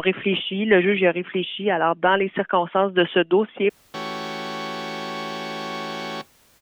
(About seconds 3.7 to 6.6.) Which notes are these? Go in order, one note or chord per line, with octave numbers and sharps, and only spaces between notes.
E3 A3 C#4 F#4 G4 C#5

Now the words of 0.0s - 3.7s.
réfléchi, le juge y a réfléchi. Alors, dans les circonstances de ce dossier